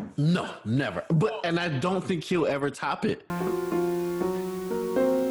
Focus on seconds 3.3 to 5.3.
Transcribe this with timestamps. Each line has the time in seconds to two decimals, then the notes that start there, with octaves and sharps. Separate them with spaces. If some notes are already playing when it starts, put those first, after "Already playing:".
Already playing: F3 F4
3.40 F#4
3.47 F3 F4
3.72 F3 F4
4.21 F#3 F#4
4.70 A#3 A#4
4.96 C4 C5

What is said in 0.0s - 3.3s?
no, never. But and I don't think he'll ever top it.